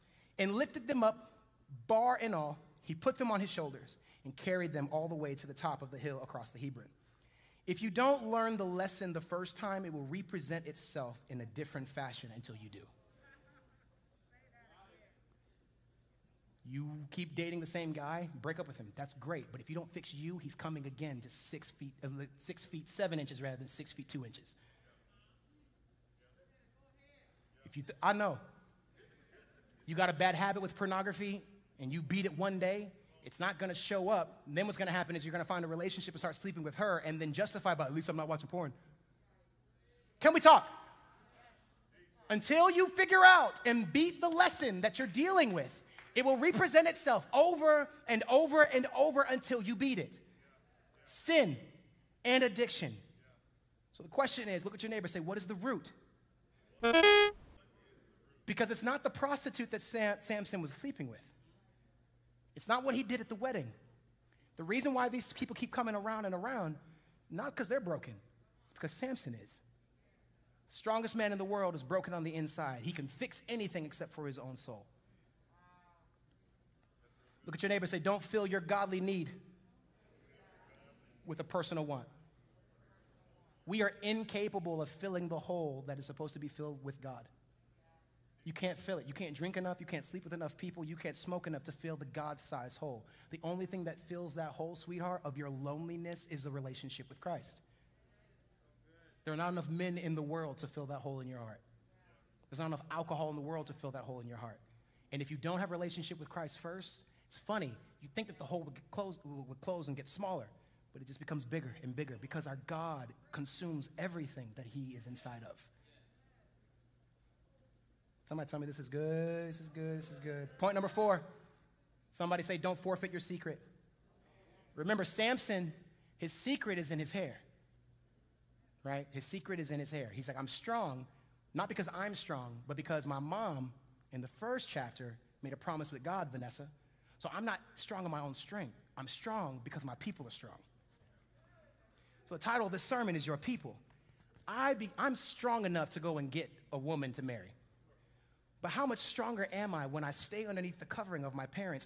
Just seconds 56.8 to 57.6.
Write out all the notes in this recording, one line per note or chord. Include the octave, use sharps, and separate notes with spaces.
A#3
E4
G#4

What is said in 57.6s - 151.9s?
Because it's not the prostitute that Sam, Samson was sleeping with, it's not what he did at the wedding. The reason why these people keep coming around and around, not because they're broken, it's because Samson is. The strongest man in the world is broken on the inside. He can fix anything except for his own soul. Look at your neighbor say, Don't fill your godly need with a personal want. We are incapable of filling the hole that is supposed to be filled with God. You can't fill it. You can't drink enough. You can't sleep with enough people. You can't smoke enough to fill the God sized hole. The only thing that fills that hole, sweetheart, of your loneliness is a relationship with Christ. There are not enough men in the world to fill that hole in your heart. There's not enough alcohol in the world to fill that hole in your heart. And if you don't have a relationship with Christ first, it's funny. You think that the hole would close, would close and get smaller, but it just becomes bigger and bigger because our God consumes everything that He is inside of. Somebody tell me this is good, this is good, this is good. Point number four somebody say, don't forfeit your secret. Remember, Samson, his secret is in his hair, right? His secret is in his hair. He's like, I'm strong, not because I'm strong, but because my mom in the first chapter made a promise with God, Vanessa so I'm not strong in my own strength. I'm strong because my people are strong. So the title of this sermon is Your People. I be, I'm strong enough to go and get a woman to marry. But how much stronger am I when I stay underneath the covering of my parents